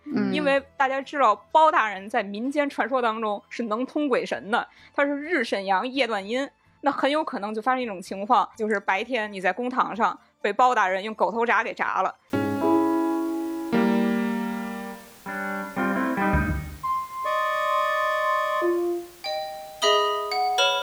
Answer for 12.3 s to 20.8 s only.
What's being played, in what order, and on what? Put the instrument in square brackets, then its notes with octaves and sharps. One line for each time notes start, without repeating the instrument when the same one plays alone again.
[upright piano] G#2 [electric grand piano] C#4
[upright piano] E4 G#4
[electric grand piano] G3 A#3
[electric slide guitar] G3 C#4 D4
G3 C4 F4
A3 C4 E4
G3 D#4
[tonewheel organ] D2 [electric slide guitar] G2 D#4
[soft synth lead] C6
[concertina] D5 D#5 C#6
[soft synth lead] F4
[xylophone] D#5 G5
G#4 D#5 E5 B5 D#6 G7
F#5
B4 C#5 B5 F6 E7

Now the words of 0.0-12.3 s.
嗯，因为大家知道，包大人在民间传说当中是能通鬼神的，他是日审阳，夜断阴。那很有可能就发生一种情况，就是白天你在公堂上被包大人用狗头铡给铡了。